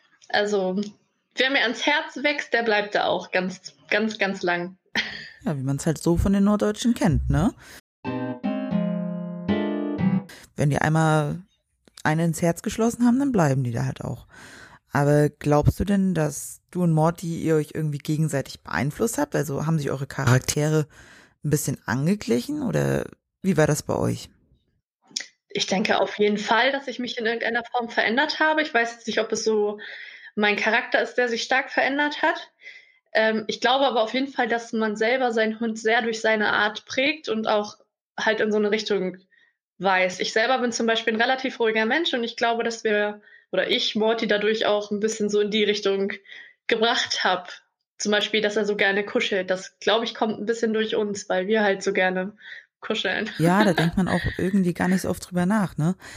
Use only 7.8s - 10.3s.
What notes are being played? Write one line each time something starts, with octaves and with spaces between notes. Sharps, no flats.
B2 C4 D#4 G4 A5
G#3 C4 C#4
F3 G#3
G#3 D4 F4 A4 A#4 E5
C3 E3 F#3 G3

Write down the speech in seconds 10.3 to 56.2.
Wenn die einmal eine ins Herz geschlossen haben, dann bleiben die da halt auch. Aber glaubst du denn, dass du und Morty ihr euch irgendwie gegenseitig beeinflusst habt? Also haben sich eure Charaktere ein bisschen angeglichen oder wie war das bei euch? Ich denke auf jeden Fall, dass ich mich in irgendeiner Form verändert habe. Ich weiß jetzt nicht, ob es so mein Charakter ist, der sich stark verändert hat. Ähm, ich glaube aber auf jeden Fall, dass man selber seinen Hund sehr durch seine Art prägt und auch halt in so eine Richtung weiß. Ich selber bin zum Beispiel ein relativ ruhiger Mensch und ich glaube, dass wir oder ich Morty dadurch auch ein bisschen so in die Richtung gebracht habe. Zum Beispiel, dass er so gerne kuschelt. Das, glaube ich, kommt ein bisschen durch uns, weil wir halt so gerne kuscheln. Ja, da denkt man auch irgendwie gar nicht so oft drüber nach, ne?